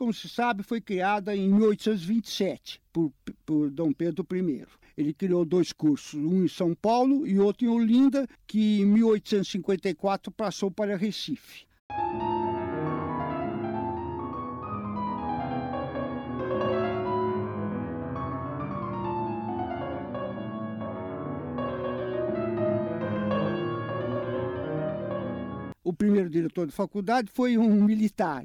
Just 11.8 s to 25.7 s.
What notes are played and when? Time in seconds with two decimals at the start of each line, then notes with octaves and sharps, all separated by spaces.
11.90 G#5
11.98 F3 A5
12.09 A5
12.13 A2
12.20 A#5
12.27 F3 A5
12.43 F#2
12.57 F#2
12.72 D#3
12.86 E2 C#6
12.97 C6
13.01 E2
13.09 B5
13.16 C#3 F5
13.30 F3 E5
13.41 F5
13.45 A2
13.60 F3 G5
13.74 F2 A5
13.89 F2
13.97 A#5
14.04 C#3
14.19 E2 C#6
14.33 E2 C#6
14.48 B2
14.63 G#2 D#6
14.74 D6
14.77 G#2
14.85 C6
14.92 E3 B5
15.07 E2 A#5
15.18 G#5
15.22 E2
15.29 G5
15.36 C3 F5
15.51 E2 G5
15.66 E2
15.73 C#5
15.81 C#3
15.95 E2 C#5
16.10 E2
16.25 B2
16.39 F#3 C5
16.51 C#5
16.54 A2
16.61 C#5
16.69 F#3 E5
16.83 F#3 F5
16.98 A2
17.05 B5
17.13 F#3
17.27 G#2
17.42 G#2
17.57 E3
17.71 E2
17.86 E2
18.02 C3
18.16 F#2 C#6
18.31 F#2
18.46 D3
18.60 G3 D6
18.71 C#6
18.75 A#2
18.82 C6
18.89 G3 A#5
19.04 F3 A5
19.19 A2
19.26 G#5
19.34 F3
19.48 F2 F#5
19.59 F#5
19.63 F2
19.70 F5
19.77 C#3 C#5
19.92 G3 D5
20.06 B2
20.14 C#5
20.22 G3
20.36 A2
20.52 A2
20.66 E3
20.80 F#2 C#5
20.95 F#2
21.10 D3
21.25 E2
21.39 E2
21.54 B2 C#5
21.68 F#3 C5
21.84 B2 C#5
21.98 F#3 D5
22.13 F3 D#5
22.28 A2
22.35 E5
22.43 F3
22.57 A2 D#5
22.71 A2
22.87 E3
23.01 G#2 C5
23.16 G#2 C5
23.31 D#3 C#5
23.46 F3
23.60 A#2
23.75 F3
23.89 F#3 C#5
24.01 D5
24.04 B2
24.12 C#5
24.19 F#3 C5
24.33 F#2 C5
24.48 F#2
24.56 D5
24.63 D#3
24.77 G3 D#5
24.89 D5
24.92 A#2
25.00 C5
25.07 G3 C#5
25.21 E2
25.36 E2
25.51 C#3